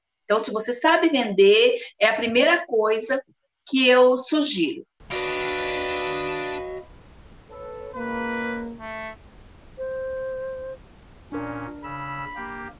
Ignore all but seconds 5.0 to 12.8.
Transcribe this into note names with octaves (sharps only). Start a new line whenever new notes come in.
D4 F#4 B4 D5 D#5 F5
A4 B4 C#5
C#2 A#3 B4
A3
C5
A#2 C#4 D4 A#4
C#3 B5 E6
A#3 G4